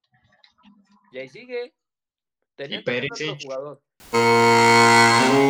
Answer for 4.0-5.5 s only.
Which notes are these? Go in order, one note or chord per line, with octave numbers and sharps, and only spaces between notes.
A#2
C3
C#3